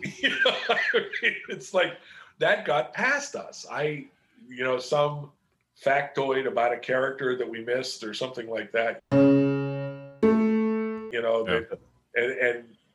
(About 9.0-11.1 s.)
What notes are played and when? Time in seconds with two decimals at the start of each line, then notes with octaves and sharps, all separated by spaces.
9.12 C#3
10.23 A3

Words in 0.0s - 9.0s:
you know, I mean, it's like that got past us. I, you know, some factoid about a character that we missed or something like that.